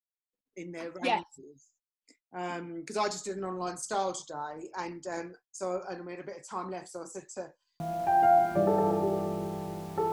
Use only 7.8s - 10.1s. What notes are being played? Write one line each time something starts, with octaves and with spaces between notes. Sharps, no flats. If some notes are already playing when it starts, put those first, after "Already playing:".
Already playing: E3 F5
G5
F5
F5
G2 E3 G3 D5
A4
A4
A4
G4
A4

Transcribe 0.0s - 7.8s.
in their ranges. Because um, I just did an online style today, and um, so and we had a bit of time left, so I said to